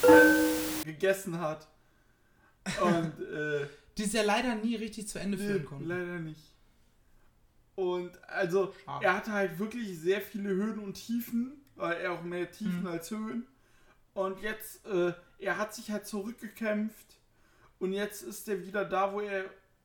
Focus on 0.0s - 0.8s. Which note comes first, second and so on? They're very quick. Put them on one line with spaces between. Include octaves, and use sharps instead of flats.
B4 D#4 C#5